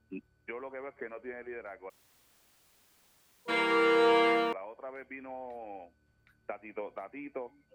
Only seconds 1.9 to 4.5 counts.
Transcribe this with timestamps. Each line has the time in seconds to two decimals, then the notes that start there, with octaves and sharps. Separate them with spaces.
3.48 E3 G3 A#3 A#4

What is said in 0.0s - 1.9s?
yo lo que veo es que no tiene liderazgo.